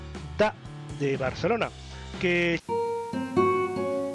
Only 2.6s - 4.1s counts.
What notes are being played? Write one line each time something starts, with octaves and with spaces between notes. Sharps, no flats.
A#4
C4
F#4
C#4